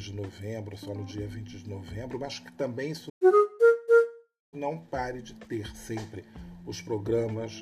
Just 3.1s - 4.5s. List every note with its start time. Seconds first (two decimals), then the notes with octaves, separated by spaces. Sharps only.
3.22 F#4
3.32 G#4
3.61 A#4
3.89 A#4